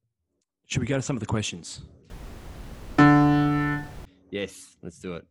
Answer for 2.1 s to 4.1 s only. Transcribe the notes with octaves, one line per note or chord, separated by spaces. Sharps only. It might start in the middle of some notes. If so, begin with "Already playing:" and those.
D3